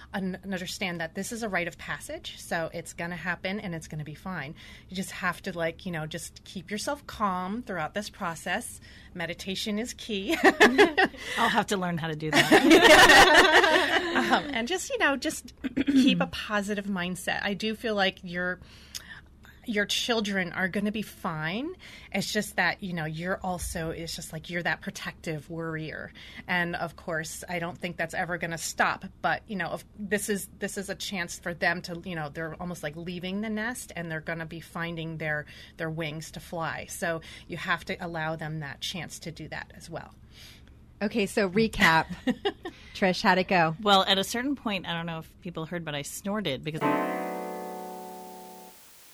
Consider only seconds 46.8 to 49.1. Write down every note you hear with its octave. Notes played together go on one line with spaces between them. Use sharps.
F#3 A3 B3 C4 D4 D#4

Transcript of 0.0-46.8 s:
and understand that this is a rite of passage. So it's going to happen and it's going to be fine. You just have to like, you know, just keep yourself calm throughout this process. Meditation is key. I'll have to learn how to do that. um, and just you know just keep a positive mindset i do feel like you're your children are going to be fine. It's just that, you know, you're also, it's just like you're that protective worrier. And of course, I don't think that's ever going to stop. But, you know, if this is, this is a chance for them to, you know, they're almost like leaving the nest and they're going to be finding their, their wings to fly. So you have to allow them that chance to do that as well. Okay, so recap. Trish, how'd it go? Well, at a certain point, I don't know if people heard, but I snorted because